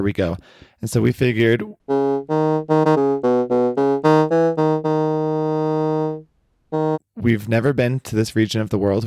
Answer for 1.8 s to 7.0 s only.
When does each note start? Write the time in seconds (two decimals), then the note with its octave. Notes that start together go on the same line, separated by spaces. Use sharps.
1.89 C#3
2.30 D#3
2.69 D#3
2.86 D#3
2.96 C#3
3.23 B2
3.50 B2
3.77 C#3
4.04 D#3
4.30 E3
4.57 D#3
4.85 D#3
6.73 D#3